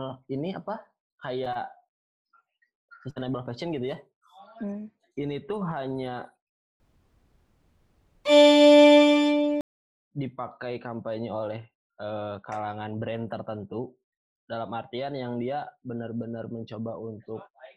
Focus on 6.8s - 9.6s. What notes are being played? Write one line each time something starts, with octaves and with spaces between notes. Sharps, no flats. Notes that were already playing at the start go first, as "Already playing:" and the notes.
D4 D5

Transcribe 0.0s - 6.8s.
ini apa kayak sustainable fashion gitu ya Hmm. ini tuh hanya